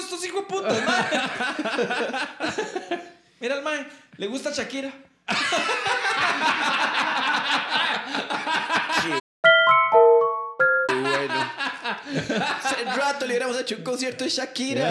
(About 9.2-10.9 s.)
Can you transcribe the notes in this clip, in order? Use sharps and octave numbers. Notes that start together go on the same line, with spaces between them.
E5 F6 B6 G7
C6 E6 C#7
A#4 E5 A5
C#6
C5 F6 G#6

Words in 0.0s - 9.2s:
estos hijos de putas, mae? Mira el mae, le gusta Shakira. Qué